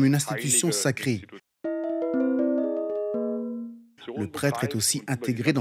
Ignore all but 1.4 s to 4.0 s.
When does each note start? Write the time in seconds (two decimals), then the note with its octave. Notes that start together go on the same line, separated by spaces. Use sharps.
1.64 E4 D#5
1.84 E5
1.89 E4
2.02 B4
2.14 C4
2.20 C5
2.39 E4 D5
2.58 D#5
2.64 G#4
2.77 D#5
2.90 G#4
2.95 D#5
3.14 A#3 B4